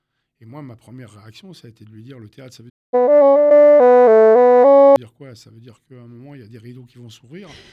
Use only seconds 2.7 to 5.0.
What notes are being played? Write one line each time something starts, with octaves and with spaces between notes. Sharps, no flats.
B3
D4
C#4
D4
D4
B3
A3
B3
C#4